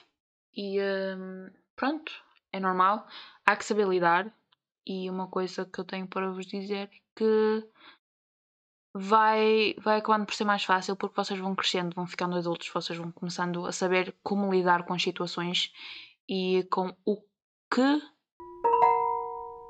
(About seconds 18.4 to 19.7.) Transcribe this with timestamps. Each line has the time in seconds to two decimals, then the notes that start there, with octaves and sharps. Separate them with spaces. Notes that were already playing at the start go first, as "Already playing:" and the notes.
Already playing: F4
18.64 A#4 A#5
18.73 B5
18.82 F#5 A#5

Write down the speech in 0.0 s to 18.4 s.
E um, pronto, é normal. Há que saber lidar. E uma coisa que eu tenho para vos dizer que vai, vai acabando por ser mais fácil porque vocês vão crescendo, vão ficando adultos, vocês vão começando a saber como lidar com as situações e com o que